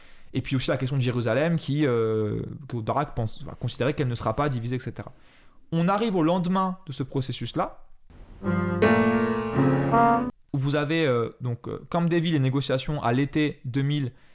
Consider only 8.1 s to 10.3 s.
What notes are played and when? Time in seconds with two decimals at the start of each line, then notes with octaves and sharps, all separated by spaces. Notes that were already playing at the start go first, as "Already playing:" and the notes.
8.44 G2 F3
8.82 A#2 A3 A#3
9.53 F2 C#3 C4
9.92 A#3 B3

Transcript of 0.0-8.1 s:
Et puis aussi la question de Jérusalem, qui, euh, que Barak pense, va considérer qu'elle ne sera pas divisée, etc. On arrive au lendemain de ce processus-là,